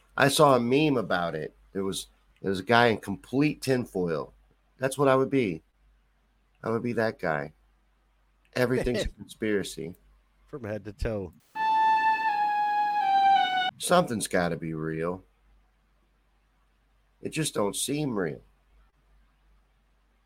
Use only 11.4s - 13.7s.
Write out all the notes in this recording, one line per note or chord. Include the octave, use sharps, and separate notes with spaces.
A5
G#5
G5
F#5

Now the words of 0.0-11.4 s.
I saw a meme about it. There was there was a guy in complete tinfoil. That's what I would be. I would be that guy. Everything's a conspiracy. From head to toe.